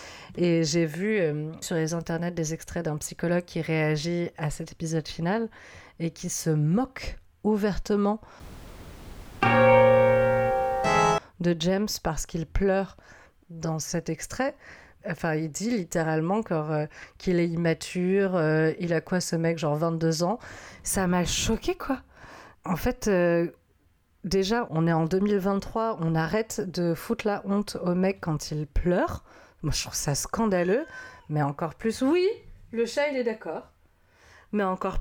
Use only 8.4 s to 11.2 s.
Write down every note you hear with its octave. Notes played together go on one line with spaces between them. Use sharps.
A#2 G4 A#4 C5 C#5
D3 E3 G#3 A3 E5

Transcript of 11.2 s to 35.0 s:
de James parce qu'il pleure dans cet extrait. Enfin, il dit littéralement qu'il est immature, il a quoi ce mec, genre 22 ans. Ça m'a choqué, quoi. En fait, euh, déjà, on est en 2023, on arrête de foutre la honte au mec quand il pleure. Moi, je trouve ça scandaleux, mais encore plus, oui, le chat, il est d'accord. Mais encore